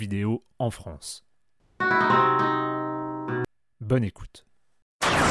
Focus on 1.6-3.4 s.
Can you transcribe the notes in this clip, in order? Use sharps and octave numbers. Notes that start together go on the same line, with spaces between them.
F#4
E4
D#4
C3 F#3 C4
D#4
B2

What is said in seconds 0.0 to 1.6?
vidéo en France.